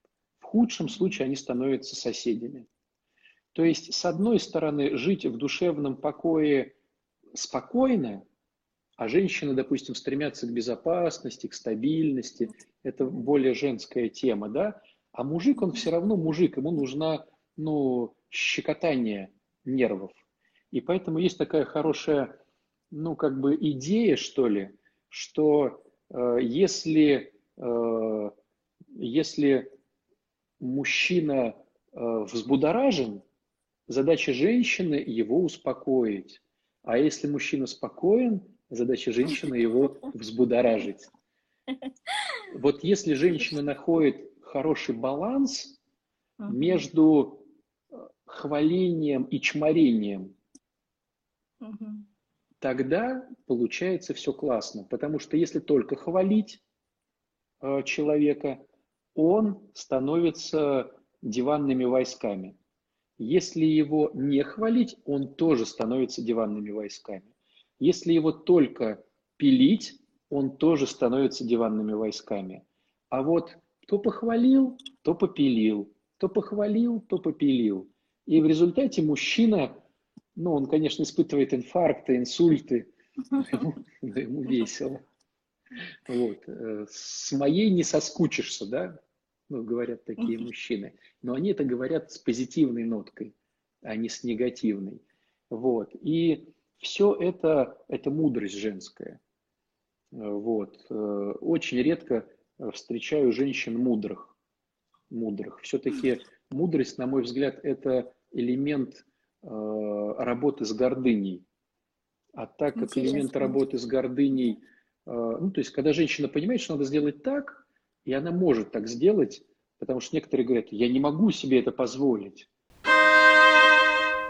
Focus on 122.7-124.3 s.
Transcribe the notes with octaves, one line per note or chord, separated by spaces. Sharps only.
D#4 C5